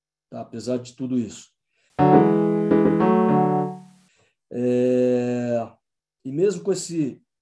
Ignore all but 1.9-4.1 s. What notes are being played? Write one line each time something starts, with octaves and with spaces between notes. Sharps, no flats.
D3 F#3
E3 G#3
E3 G#3
E3 G#3
F#3 A3
D3 F#3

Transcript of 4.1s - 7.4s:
É, e mesmo com esse,